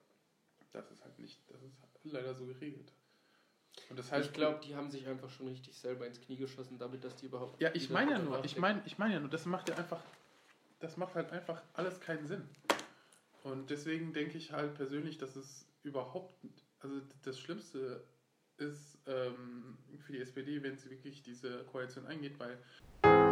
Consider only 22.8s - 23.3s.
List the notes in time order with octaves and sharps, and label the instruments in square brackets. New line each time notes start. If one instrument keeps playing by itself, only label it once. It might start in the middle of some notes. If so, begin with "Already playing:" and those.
[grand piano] G#2 E3 G#3 C4 G#4